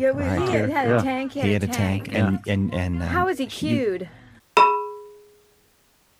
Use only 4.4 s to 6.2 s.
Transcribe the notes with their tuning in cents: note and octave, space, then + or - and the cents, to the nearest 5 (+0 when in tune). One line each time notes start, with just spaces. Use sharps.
G#4 +0 B5 +0 E6 +20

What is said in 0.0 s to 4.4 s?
Yeah, we, Right. he had, had Yeah. a tank. He had, he had a tank, and and and um, How was he you- cued?